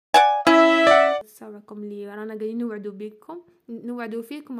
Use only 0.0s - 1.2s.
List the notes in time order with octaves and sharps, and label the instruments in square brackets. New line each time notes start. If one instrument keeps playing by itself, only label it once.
[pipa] D5 F#5 G#5
[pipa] C#4 [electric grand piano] E4 [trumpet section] E5
[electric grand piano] D5 F#5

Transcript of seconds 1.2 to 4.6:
تاعكم اللي رانا قاعدين نوعدو بيكم. نوعدو فيكم